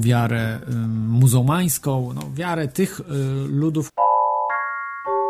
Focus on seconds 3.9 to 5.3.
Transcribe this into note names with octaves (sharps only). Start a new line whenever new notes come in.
C5 D5 F5 G#5 A5 B5
C#6 F6 G#6 A#6 C7
G4 C#5 A5 C#6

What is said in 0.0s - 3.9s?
wiarę muzułmańską, no, wiarę tych ludów,